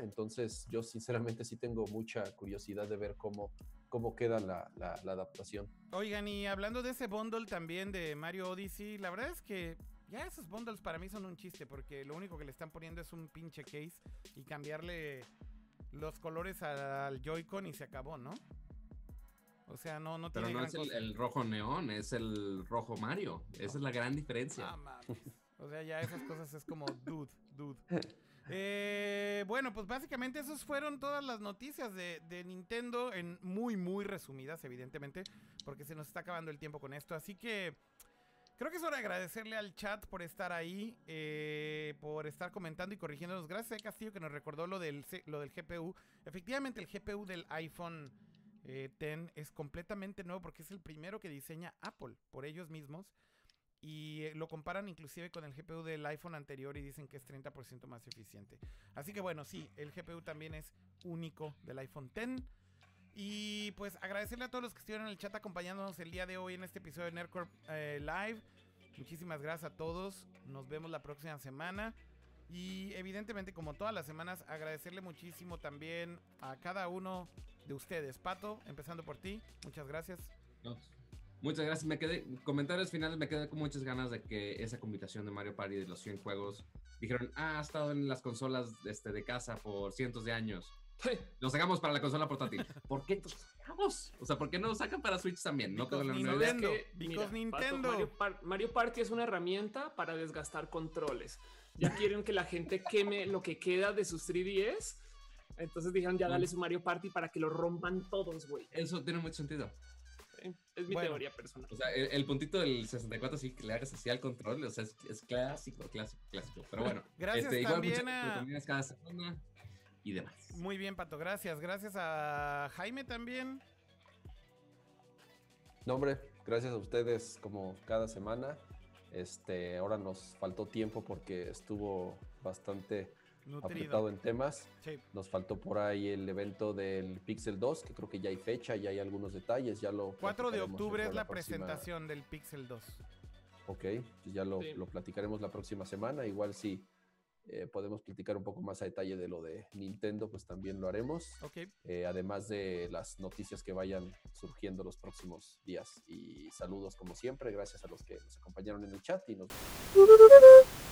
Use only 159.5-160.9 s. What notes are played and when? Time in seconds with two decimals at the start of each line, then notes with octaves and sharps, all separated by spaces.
159.96 G4
160.07 A4
160.19 A4
160.30 C#5
160.41 C5